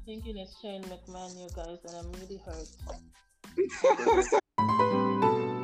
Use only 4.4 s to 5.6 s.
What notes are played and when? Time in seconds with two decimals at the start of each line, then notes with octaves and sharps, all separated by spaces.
4.58 A2 B5
4.69 C6
4.79 B4 B5
4.91 G3 C4
5.22 B2 A4 A5